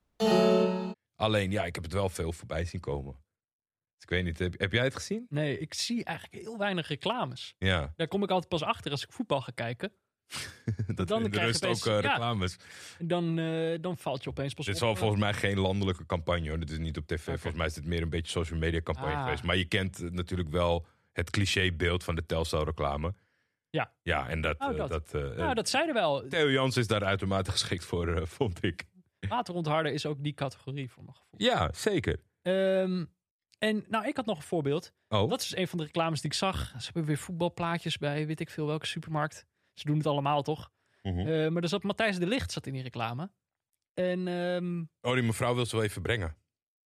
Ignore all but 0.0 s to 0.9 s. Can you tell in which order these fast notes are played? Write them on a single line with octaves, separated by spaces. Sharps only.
A3 G#3 F#3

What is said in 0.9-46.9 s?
Alleen, ja, ik heb het wel veel voorbij zien komen. Dus ik weet niet, heb, heb jij het gezien? Nee, ik zie eigenlijk heel weinig reclames. Ja, Daar kom ik altijd pas achter als ik voetbal ga kijken. dat Dan in de rust ook opeens- eh, reclames. Dan, eh, dan valt je opeens pas Dit op. is wel volgens mij geen landelijke campagne hoor. Dit is niet op tv. Volgens mij is dit meer een beetje social media campagne Ah. geweest. Maar je kent eh, natuurlijk wel het clichébeeld van de Telstar reclame. Ja. Ja, en dat... Oh, eh, dat. dat, eh, Nou, dat zeiden wel. Theo Jans is daar uitermate geschikt voor, eh, vond ik. Waterontharder is ook die categorie voor mijn gevoel. Ja, zeker. Ehm, en nou, ik had nog een voorbeeld. Oh, Dat is een van de reclames die ik zag. Ze hebben weer voetbalplaatjes bij weet ik veel welke supermarkt. Ze doen het allemaal toch? Mhm. Eh, maar er zat Matthijs de Licht zat in die reclame. En ehm, oh, die mevrouw wil ze wel even brengen.